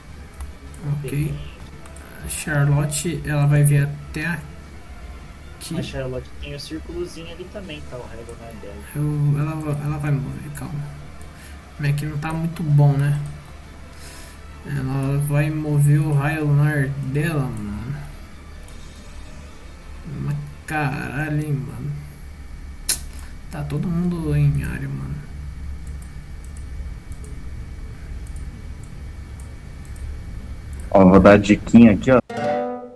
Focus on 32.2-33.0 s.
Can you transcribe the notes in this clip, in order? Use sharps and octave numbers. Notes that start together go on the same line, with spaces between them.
A#3
D3
B3